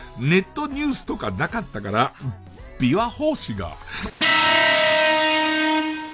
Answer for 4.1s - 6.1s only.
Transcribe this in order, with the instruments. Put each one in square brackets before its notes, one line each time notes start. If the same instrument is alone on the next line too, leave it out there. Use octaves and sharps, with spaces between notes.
[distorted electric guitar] D#4 E5